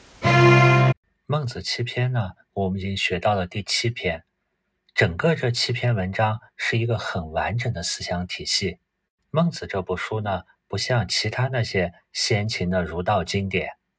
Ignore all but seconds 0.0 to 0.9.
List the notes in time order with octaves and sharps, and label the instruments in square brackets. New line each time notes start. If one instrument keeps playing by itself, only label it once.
[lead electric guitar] C2 [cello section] F4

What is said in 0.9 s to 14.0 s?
孟子七篇呢，我们已经学到了第七篇，整个这七篇文章是一个很完整的思想体系。孟子这部书呢，不像其他那些先秦的儒道经典。